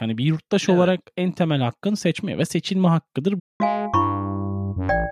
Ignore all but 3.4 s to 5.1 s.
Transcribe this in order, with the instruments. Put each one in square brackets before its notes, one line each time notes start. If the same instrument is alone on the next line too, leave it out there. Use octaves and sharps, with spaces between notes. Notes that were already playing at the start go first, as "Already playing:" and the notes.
[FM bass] G#3 [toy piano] F#4 F5 G#5
[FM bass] G2 [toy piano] E4 B5 C#6
[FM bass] F#2
[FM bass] A1 [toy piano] D5 G5